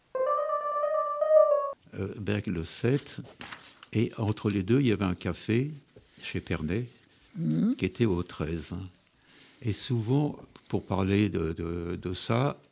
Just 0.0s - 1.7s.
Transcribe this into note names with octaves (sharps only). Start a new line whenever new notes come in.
C5
D5
D#5
D5
D5
D5
D#5
D5
D5
D#5
D5
C#5